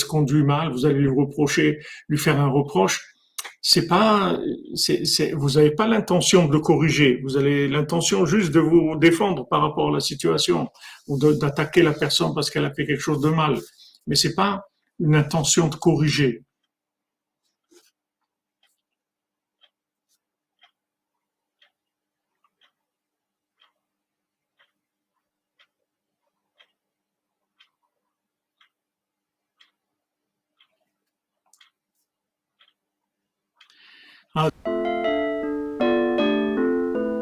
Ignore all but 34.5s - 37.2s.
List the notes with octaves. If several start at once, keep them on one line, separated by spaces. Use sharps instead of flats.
A3 C4 F4 A4 E5
F5
D4 A4 E5
D4 A4
B3 F4 A4 D5
A3 D4 G4 D5
C4 F4 A4
A3 C4 E4 B4